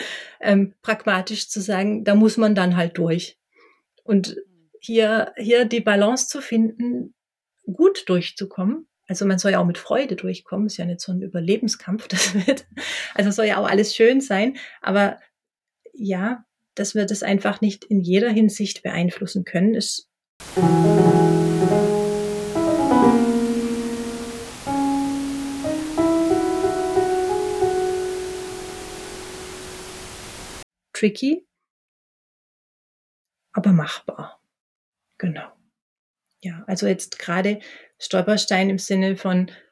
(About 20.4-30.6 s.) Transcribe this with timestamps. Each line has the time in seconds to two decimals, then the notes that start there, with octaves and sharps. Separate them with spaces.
20.57 F#3
20.62 E3
20.84 G#3
20.98 F#3
21.06 E3
21.61 F#3
21.71 G#3
22.55 E4
22.67 D#4
22.79 C#4
22.91 B3
23.02 A#3
24.67 C#4
25.64 D#4
25.98 E4
26.30 F#4
26.63 F#4
26.96 F#4
27.29 G#4
27.61 F#4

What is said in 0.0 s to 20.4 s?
ähm, pragmatisch zu sagen, da muss man dann halt durch. Und hier, hier die Balance zu finden, gut durchzukommen. Also man soll ja auch mit Freude durchkommen, ist ja nicht so ein Überlebenskampf, das wird. Also soll ja auch alles schön sein, aber ja, dass wir das einfach nicht in jeder Hinsicht beeinflussen können, ist